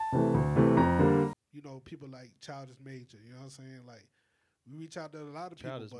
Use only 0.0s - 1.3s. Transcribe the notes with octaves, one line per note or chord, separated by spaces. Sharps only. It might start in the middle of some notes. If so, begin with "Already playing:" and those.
Already playing: A5
C3 E3 A3
D2
C3 E3 A3
F2 A#5
D3 G3 A#3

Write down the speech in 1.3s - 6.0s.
you know people like Childish Major. You know what I'm saying? Like we reach out to a lot of Childish people.